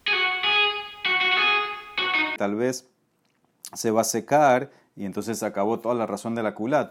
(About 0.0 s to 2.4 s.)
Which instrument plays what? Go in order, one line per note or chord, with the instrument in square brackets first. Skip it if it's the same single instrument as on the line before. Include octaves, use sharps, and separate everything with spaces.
[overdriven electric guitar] G#4
F#4
G#4
F#4
F#4
F#4
G#4
F#4
D#4